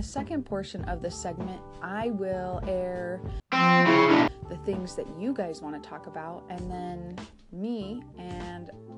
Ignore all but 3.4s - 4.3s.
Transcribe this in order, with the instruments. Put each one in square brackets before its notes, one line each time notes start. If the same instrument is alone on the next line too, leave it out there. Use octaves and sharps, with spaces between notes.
[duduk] F3 [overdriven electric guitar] C4
[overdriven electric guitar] C#3 [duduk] E4
[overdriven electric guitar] B1 A2 [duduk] D4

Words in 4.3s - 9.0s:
the things that you guys want to talk about. And then me and